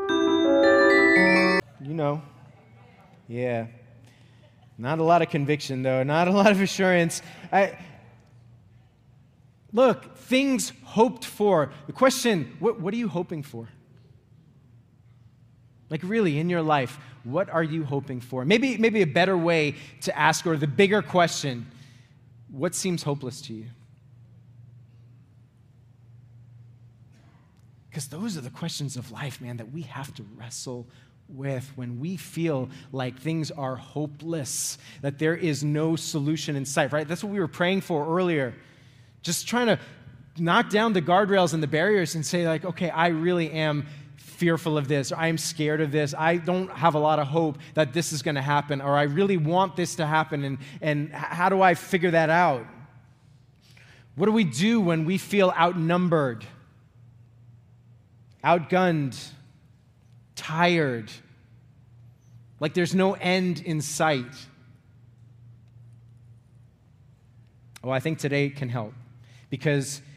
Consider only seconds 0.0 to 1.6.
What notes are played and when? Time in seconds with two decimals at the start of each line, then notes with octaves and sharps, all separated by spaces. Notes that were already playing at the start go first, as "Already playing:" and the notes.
Already playing: G4
0.09 E4 G6
0.27 E4
0.45 C#4
0.63 G4 A6
0.78 E4 A6
0.90 B6
0.99 E4
1.16 F#3 C#7
1.27 D7
1.34 G4 C#6 C#7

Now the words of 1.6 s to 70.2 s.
you know. Yeah. Not a lot of conviction, though. Not a lot of assurance. I, look, things hoped for. The question what, what are you hoping for? Like, really, in your life, what are you hoping for? Maybe, maybe a better way to ask, or the bigger question what seems hopeless to you? Because those are the questions of life, man, that we have to wrestle with when we feel like things are hopeless, that there is no solution in sight, right? That's what we were praying for earlier. Just trying to knock down the guardrails and the barriers and say, like, okay, I really am fearful of this, or I'm scared of this, I don't have a lot of hope that this is going to happen, or I really want this to happen, and, and how do I figure that out? What do we do when we feel outnumbered, outgunned, tired, like there's no end in sight? Oh, I think today can help because